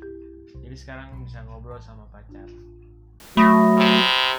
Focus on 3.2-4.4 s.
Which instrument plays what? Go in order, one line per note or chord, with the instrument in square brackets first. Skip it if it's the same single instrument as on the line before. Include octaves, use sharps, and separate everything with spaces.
[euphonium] F#3 [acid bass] A3 [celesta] B5 D#6 A#6
[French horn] C3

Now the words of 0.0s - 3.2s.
Jadi sekarang bisa ngobrol sama pacar.